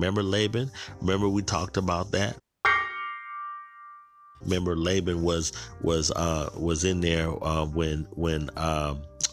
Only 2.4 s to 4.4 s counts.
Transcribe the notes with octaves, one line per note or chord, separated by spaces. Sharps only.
D6 F6 G6 A#6 C7 C#7